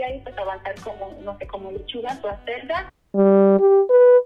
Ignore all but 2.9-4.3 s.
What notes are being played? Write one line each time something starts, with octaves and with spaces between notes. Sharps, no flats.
G3
G4
B4